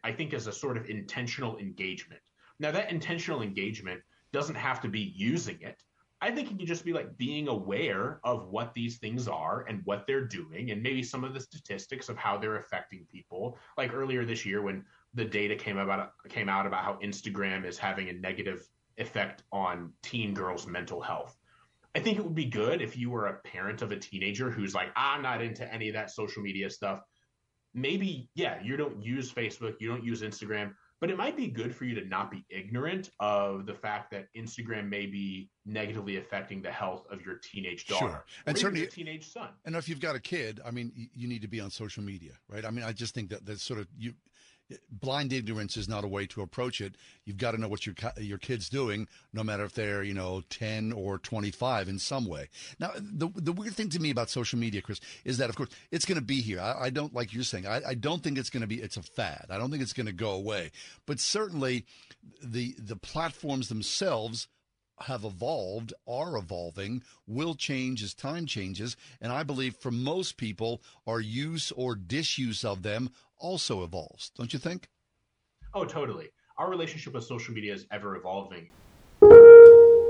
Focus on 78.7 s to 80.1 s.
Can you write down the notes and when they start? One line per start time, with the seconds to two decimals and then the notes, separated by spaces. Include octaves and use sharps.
79.22 G#4
79.30 A#4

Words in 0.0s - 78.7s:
I think is a sort of intentional engagement. Now that intentional engagement doesn't have to be using it. I think it can just be like being aware of what these things are and what they're doing, and maybe some of the statistics of how they're affecting people. Like earlier this year, when the data came about came out about how Instagram is having a negative effect on teen girls' mental health. I think it would be good if you were a parent of a teenager who's like, I'm not into any of that social media stuff. Maybe, yeah, you don't use Facebook, you don't use Instagram, but it might be good for you to not be ignorant of the fact that Instagram may be negatively affecting the health of your teenage daughter Sure. And certainly- your teenage son. And if you've got a kid, I mean, you need to be on social media, right? I mean, I just think that that's sort of you. Blind ignorance is not a way to approach it. You've got to know what your your kid's doing, no matter if they're you know ten or twenty five in some way. Now, the the weird thing to me about social media, Chris, is that of course it's going to be here. I, I don't like you're saying. I, I don't think it's going to be. It's a fad. I don't think it's going to go away. But certainly, the the platforms themselves have evolved, are evolving, will change as time changes. And I believe for most people, our use or disuse of them also evolves. Don't you think? Oh, totally. Our relationship with social media is ever evolving.